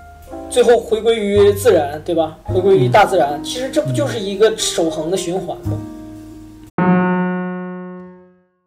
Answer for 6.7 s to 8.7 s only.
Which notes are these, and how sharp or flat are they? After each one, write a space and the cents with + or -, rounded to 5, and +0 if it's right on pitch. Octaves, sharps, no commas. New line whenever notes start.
F#3 -35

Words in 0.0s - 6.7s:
最后回归于自然，对吧？回归于大自然。其实这不就是一个守恒的循环吗？